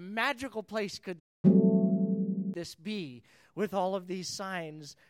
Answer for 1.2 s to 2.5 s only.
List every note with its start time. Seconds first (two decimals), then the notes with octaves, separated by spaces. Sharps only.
1.44 E3 F#3 G3 A3 C4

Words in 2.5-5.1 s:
this be with all of these signs